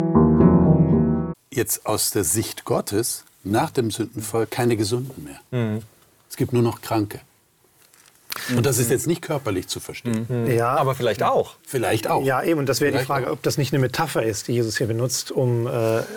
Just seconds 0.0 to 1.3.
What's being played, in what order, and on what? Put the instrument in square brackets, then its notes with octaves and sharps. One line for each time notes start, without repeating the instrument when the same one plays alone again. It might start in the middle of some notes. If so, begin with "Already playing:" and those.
Already playing: [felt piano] E3 F#3
[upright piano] D#2
[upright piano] F1 [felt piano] E3 F#3
[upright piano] D#3
D#2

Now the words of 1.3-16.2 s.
jetzt aus der Sicht Gottes nach dem Sündenfall keine Gesunden mehr. Mhm. Es gibt nur noch Kranke. Und das ist jetzt nicht körperlich zu verstehen. Mhm. Ja, aber vielleicht auch. Vielleicht auch. Ja, eben. Und das wäre die Frage, auch. ob das nicht eine Metapher ist, die Jesus hier benutzt, um äh,